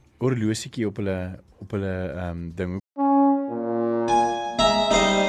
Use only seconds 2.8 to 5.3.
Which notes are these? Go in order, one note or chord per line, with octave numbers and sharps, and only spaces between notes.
C#4
A#2
G#5
G#3 E5 A#5
G3 D#4 C5 D#5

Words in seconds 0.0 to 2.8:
horlosietjie op hulle op hulle ehm um, ding.